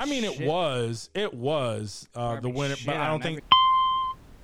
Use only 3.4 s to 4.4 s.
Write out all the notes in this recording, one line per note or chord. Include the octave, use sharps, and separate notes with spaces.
C6